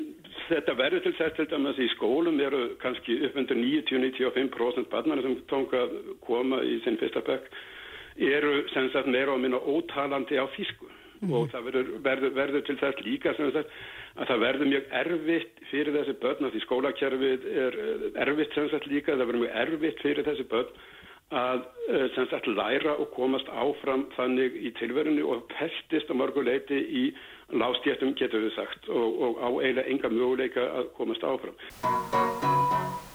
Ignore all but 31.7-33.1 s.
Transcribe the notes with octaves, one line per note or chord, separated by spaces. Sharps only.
B2 F#3 A#3
B2 F#3 A#3 C#5
F#2 C#3 F#3 B4
F#2 C#3 F#3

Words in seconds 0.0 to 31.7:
þetta verður til þess til dæmis í skólum eru kannski uppvendur 90-95% barnar sem tónka koma í sinn fyrsta bekk eru sem sagt meira og minna ótalandi á þísku mm. og það verður, verður, verður til þess líka sem sagt að það verður mjög erfitt fyrir þessi börn að því skólakerfið er erfitt sem sagt líka, það verður mjög erfitt fyrir þessi börn að eh, sem sagt læra og komast áfram þannig í tilverinu og pestist á mörguleiti í lástjættum getur við sagt og, og á eiginlega enga möguleika að komast áfram.